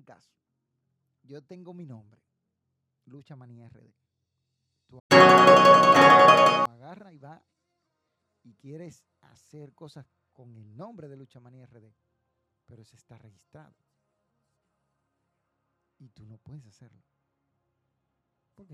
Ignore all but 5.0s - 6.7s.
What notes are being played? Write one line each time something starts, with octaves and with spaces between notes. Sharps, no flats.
B2 F#3 C#4 C#5
D#5
C#5
D#5
C#5
D#5
C#5
D#5
C#5
B2 F#3 C#4 D#5
C#5
D#5
C#5
D#5
C#5
D#5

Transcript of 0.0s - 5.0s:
caso. Yo tengo mi nombre Lucha Manía RD. Tú